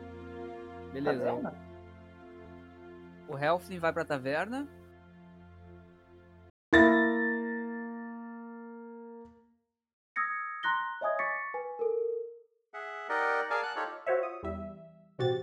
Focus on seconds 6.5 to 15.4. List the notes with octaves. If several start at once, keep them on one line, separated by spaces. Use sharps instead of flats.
A#3 E4 A6 A#6
D#6 E6 G#6 A#6 C#7
A#5 C6 F#6 A#6 G7
C#5 D#5 E5 G#5 D#6 G#6
C#6 D6 A6 B6 C#7
B4 G#5
A4 A#4
G#4 E5 F#5
D#4 G4 A#4 D5 D#5 F#5
G#4 A#4 D5 F5 G#5 A5
F#5 A5 F#6
D#4 F4 G4 A4 C#5
F4 F#4 C5 C#5 E5
D#6
E2 G3 E5
A1 B2 C4 F#4 G4 A6